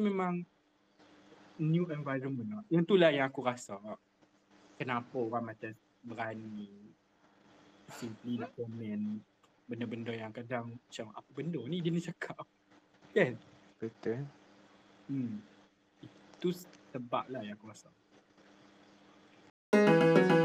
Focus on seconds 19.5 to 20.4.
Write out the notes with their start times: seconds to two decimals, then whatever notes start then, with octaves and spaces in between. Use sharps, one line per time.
19.73 G#3
19.87 E3
20.01 E3
20.16 F#3
20.30 E3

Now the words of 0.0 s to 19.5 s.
memang new environment lah. Yang tu lah yang aku rasa. Kenapa orang macam berani simply nak komen benda-benda yang kadang macam apa benda ni dia ni cakap kan Betul. hmm. itu sebab lah yang aku rasa